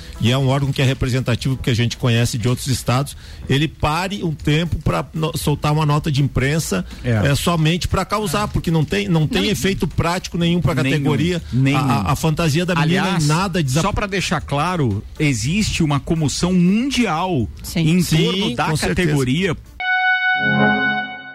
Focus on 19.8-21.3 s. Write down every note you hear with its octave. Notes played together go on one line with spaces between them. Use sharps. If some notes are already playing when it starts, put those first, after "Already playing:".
Already playing: F#5
F2 C#3 G#3 C4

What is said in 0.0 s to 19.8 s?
e é um órgão que é representativo porque a gente conhece de outros estados. Ele pare um tempo para soltar uma nota de imprensa É. é, somente para causar, porque não tem não tem e- efeito prático nenhum para a categoria. nenhum. A, a- fantasia da menina Aliás, nada desap... só para deixar claro, existe uma comoção mundial Sim. em Sim, torno da com certeza. categoria